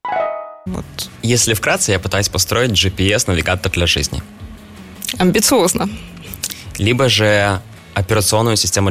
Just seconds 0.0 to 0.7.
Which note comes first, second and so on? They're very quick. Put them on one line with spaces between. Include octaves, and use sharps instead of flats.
B5 G#5 F#5 E5 D#5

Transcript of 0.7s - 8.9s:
вот... Если вкратце, я пытаюсь построить GPS-навигатор для жизни. Амбициозно либо же операционную систему